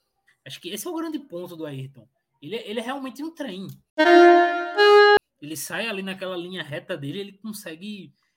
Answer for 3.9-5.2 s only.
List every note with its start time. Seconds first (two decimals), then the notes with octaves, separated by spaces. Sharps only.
3.99 D#4
4.05 F4
4.77 G#4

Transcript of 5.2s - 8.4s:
Ele sai ali naquela linha reta dele, ele consegue